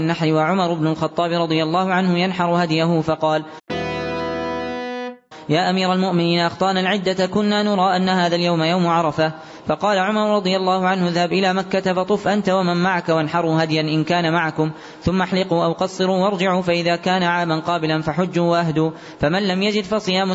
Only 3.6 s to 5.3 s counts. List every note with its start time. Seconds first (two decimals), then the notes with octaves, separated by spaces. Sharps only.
3.70 D#1 B3 E4 F5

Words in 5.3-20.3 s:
يا أمير المؤمنين أخطأنا العدة كنا نرى أن هذا اليوم يوم عرفة. فقال عمر رضي الله عنه ذهب إلى مكة فطف أنت ومن معك وانحروا هديا إن كان معكم ثم احلقوا أو قصروا وارجعوا فإذا كان عاما قابلا فحجوا واهدوا فمن لم يجد فصيام